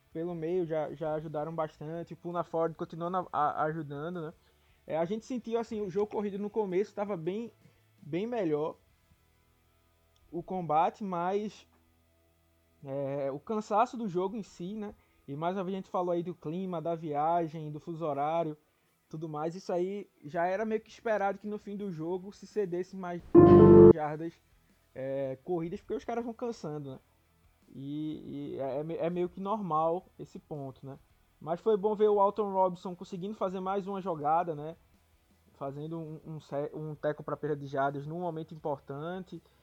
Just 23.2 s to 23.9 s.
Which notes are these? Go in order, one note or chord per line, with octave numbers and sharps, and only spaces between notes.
G1 G2 D3 F3 F4
A4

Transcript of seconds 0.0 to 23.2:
pelo meio já, já ajudaram bastante, o Puna Ford continuando a- ajudando, né, é, a gente sentiu, assim, o jogo corrido no começo estava bem, bem melhor, o combate, mas é, o cansaço do jogo em si, né? E mais uma vez a gente falou aí do clima, da viagem, do fuso horário, tudo mais. Isso aí já era meio que esperado que no fim do jogo se cedesse mais